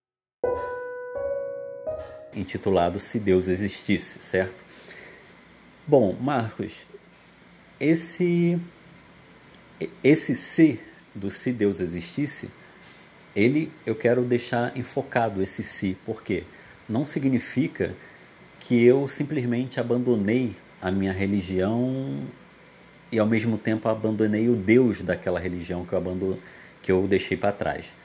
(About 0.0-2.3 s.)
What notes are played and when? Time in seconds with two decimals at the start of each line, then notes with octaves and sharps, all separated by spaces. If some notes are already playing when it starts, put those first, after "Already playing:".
0.44 B4
1.15 C#5
1.87 D#5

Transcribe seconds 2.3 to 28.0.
intitulado Se Deus Existisse, certo? Bom, Marcos, esse esse se do se Deus existisse, ele eu quero deixar enfocado esse se, porque não significa que eu simplesmente abandonei a minha religião e ao mesmo tempo abandonei o Deus daquela religião que eu abandono, que eu deixei para trás.